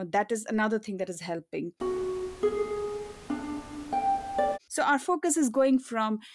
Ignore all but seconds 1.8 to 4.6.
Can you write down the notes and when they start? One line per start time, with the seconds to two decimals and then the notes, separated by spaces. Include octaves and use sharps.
1.81 F#4
2.43 G#4
3.30 D4
3.93 G5
4.38 D5